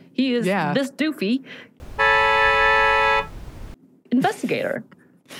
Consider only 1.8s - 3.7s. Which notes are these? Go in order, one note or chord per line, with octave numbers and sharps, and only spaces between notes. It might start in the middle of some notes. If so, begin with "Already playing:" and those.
A4 C#5 G#5 A5 B5